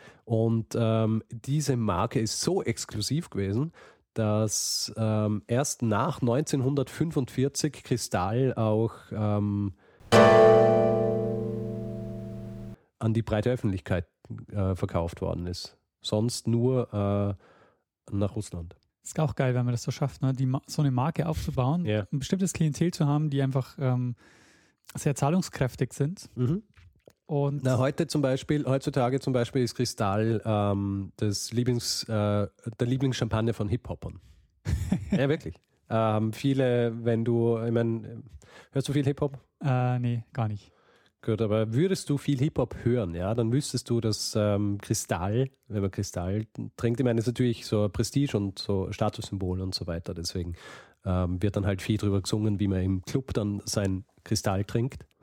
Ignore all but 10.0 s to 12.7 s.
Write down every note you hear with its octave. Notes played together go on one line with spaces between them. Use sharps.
A#2 G3 A3 B4 D5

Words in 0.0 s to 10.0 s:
Und ähm, diese Marke ist so exklusiv gewesen, dass ähm, erst nach 1945 Kristall auch ähm,